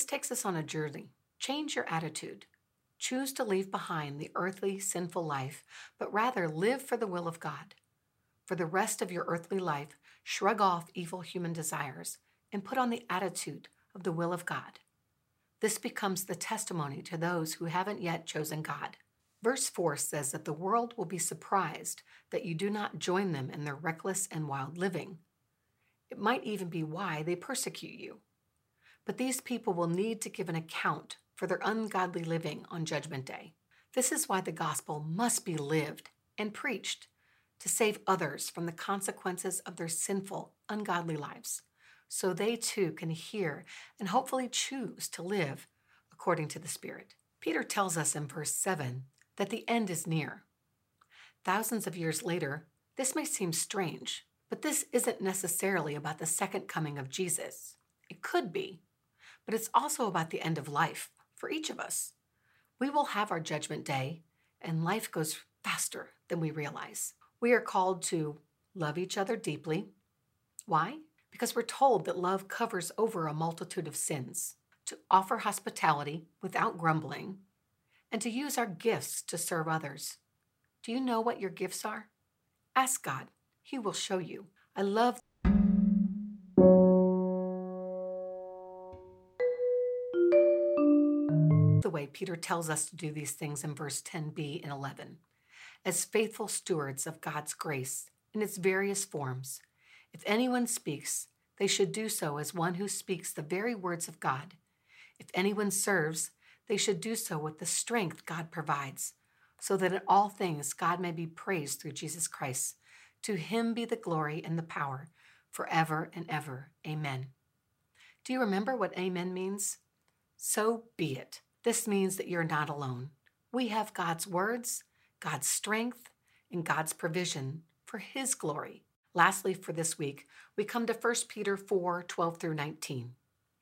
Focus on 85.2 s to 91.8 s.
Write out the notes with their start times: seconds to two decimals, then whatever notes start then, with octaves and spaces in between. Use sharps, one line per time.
85.45 F#3 G#3
86.58 F#3 C#5
89.40 B4
90.14 F4
90.32 D5
90.77 D4
91.29 D#3
91.51 A2